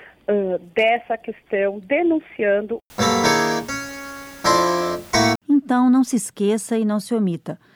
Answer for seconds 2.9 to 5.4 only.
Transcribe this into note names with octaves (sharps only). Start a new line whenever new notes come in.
G2 F#3 A#3 A4 B5
D#3 A#3 D4 E4 G#4 C#5
C#4
F2 D4 E4 D5 D#5 C6
A2 A3 A#3 F#4 B5 C#6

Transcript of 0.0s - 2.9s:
uh, dessa questão, denunciando.